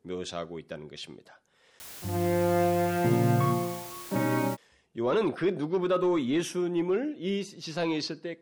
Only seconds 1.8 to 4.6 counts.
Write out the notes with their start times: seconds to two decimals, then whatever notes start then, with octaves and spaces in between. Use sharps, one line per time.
2.04 G2 F3
3.04 A#2 C#3 A#3
3.41 C#6
4.12 B2 G3 C#4 D#4